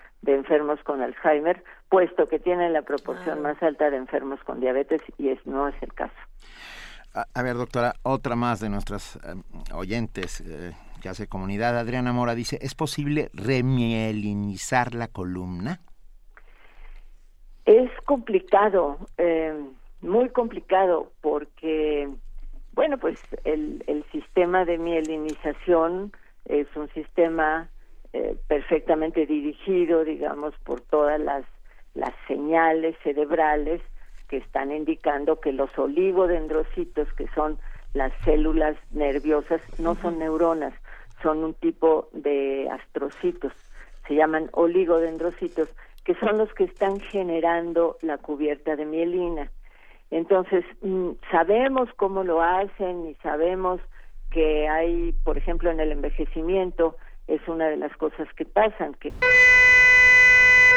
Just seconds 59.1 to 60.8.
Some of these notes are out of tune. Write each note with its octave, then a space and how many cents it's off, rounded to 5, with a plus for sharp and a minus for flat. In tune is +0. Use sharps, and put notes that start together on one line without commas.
B4 +25